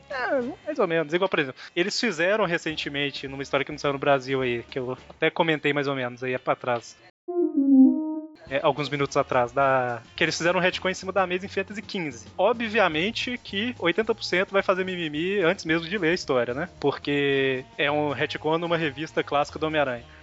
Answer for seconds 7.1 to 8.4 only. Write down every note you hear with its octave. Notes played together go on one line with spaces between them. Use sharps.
F4
D#4
C#4
C4
D#4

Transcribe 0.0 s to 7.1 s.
É, mais ou menos. Igual, por exemplo, eles fizeram recentemente, numa história que não saiu no Brasil aí, que eu até comentei mais ou menos aí pra trás,